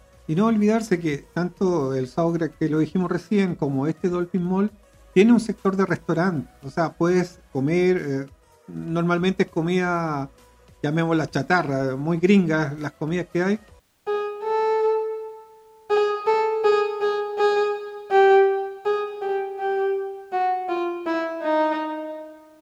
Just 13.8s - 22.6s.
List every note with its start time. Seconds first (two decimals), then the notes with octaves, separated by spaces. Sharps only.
14.07 G#4
14.44 A4
15.90 G#4
16.27 A4
16.64 G#4
17.01 G#4
17.38 G#4
18.11 G4
18.85 G#4
19.21 G4
19.59 G4
20.32 F#4
20.69 F4
21.06 E4
21.42 D#4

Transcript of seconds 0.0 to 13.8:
Y no olvidarse que tanto el Saugra que lo dijimos recién como este Dolphin Mall tiene un sector de restaurante. O sea, puedes comer, eh, normalmente es comida llamémosla chatarra, muy gringas las comidas que hay,